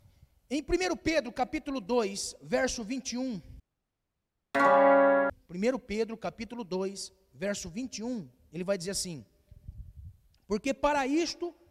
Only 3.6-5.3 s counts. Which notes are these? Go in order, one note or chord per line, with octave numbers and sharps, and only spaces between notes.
C#3 G3 C#4